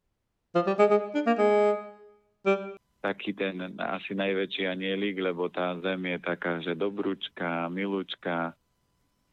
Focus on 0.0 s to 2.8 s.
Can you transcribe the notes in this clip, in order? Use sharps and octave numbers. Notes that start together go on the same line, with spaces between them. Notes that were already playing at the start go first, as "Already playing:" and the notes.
F3
G3
G#3
G#3
D4
A#3
G#3
G3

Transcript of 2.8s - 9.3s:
taký ten asi najväčší anielik, lebo tá zem je taká, že dobrúčka, milúčka,